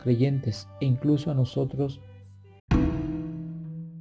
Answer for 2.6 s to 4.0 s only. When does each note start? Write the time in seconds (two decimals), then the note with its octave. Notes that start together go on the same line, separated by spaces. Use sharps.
2.71 E3 D#4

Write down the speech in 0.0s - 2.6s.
creyentes e incluso a nosotros